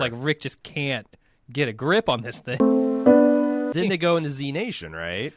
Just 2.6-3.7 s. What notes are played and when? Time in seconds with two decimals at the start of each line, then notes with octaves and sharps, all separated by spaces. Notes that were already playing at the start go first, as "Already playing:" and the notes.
Already playing: A3 C4
3.06 B3 D4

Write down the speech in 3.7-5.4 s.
then they go into Z Nation, right?